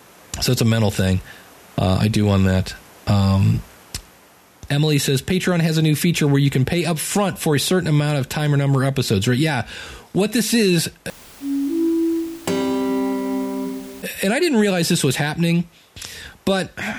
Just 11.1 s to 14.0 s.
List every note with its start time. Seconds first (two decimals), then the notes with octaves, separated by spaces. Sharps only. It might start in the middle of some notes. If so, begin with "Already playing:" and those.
11.41 C#4
11.68 E4
12.47 G3 C4